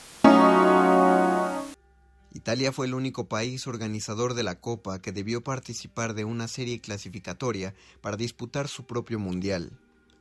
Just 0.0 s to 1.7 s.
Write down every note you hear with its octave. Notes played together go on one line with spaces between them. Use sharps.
F#3 A3 C#4 D#4 F4 F#4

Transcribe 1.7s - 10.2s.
Italia fue el único país organizador de la Copa que debió participar de una serie clasificatoria para disputar su propio mundial,